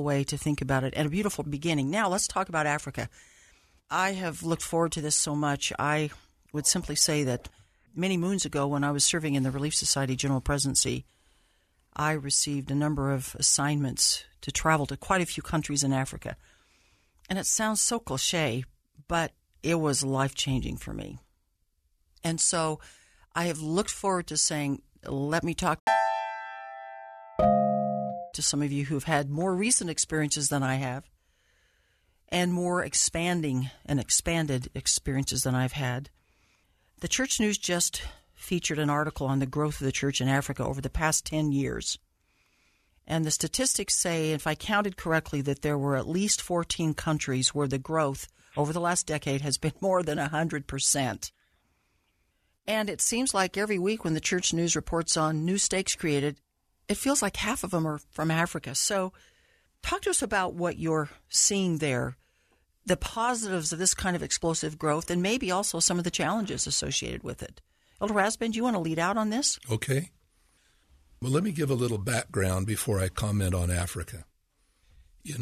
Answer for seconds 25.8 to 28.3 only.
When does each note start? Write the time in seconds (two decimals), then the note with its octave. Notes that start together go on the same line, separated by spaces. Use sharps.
25.87 E5 G5 A5
27.39 C#3 G#3 C5 D#5 F5